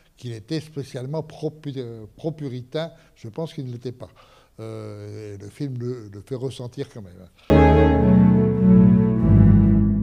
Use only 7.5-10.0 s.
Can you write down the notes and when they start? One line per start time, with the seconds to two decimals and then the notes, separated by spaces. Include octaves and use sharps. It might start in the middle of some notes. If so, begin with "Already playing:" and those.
Already playing: D#2 D#3 A3 C#4 G#4
7.92 B2 F#3 A3
8.56 B1 A2 F#3 A3
9.17 G#1 F#2 E3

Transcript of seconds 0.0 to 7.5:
qu'il était spécialement euh, pro-puritain. je pense qu'il ne l'était pas. le film le, fait ressentir quand même.